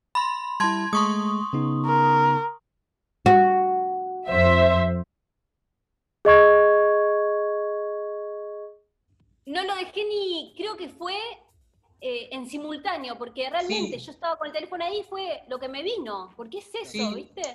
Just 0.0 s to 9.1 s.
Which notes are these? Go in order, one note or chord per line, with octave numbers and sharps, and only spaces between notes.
B5 C6
G3 E4 A5 C6 G#6
G#3 A3 C6 C#6 D#6
C#3 B3 D#4
A#4
F#4
F2 C5 E5
G#4 D#5 C#6 G#6